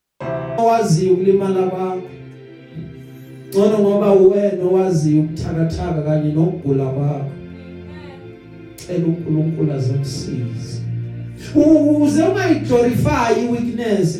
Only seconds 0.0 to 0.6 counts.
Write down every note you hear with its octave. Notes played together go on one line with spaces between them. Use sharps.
D2 C3 E3 C5